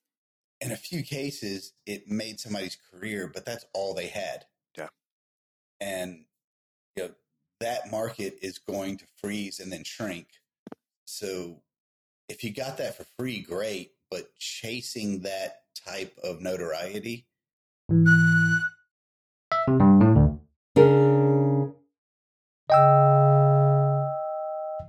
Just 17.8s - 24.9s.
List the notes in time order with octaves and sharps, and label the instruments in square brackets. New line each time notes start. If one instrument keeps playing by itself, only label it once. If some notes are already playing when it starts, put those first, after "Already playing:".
[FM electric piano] G#2 E3
[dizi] F#6
[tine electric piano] E5
C3
G2
A2
D2
[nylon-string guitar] C#3 D4 A#4
[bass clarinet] C#3 [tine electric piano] D#5 G5 E6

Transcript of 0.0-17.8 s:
in a few cases it made somebody's career, but that's all they had. Yeah. And, you know, that market is going to freeze and then shrink. So if you got that for free, great. But chasing that type of notoriety,